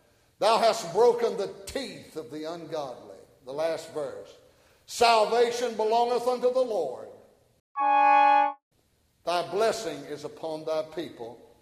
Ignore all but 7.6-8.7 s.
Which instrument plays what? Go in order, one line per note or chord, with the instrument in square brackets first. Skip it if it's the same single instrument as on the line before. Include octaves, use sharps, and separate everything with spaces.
[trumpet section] D4 G#5 C#6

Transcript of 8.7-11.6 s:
Thy blessing is upon thy people.